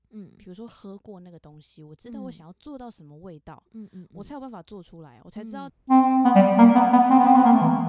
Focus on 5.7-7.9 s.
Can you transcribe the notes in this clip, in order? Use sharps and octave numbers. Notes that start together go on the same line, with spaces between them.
C4
B3
G3
A#3
B3
B3
C4
B3
C4
B3
A#3
A3
E3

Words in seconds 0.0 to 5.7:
嗯。比如说喝过那个东西，我知道我嗯。想要做到什么味道，嗯嗯，我才有办法做出来，我才知道嗯。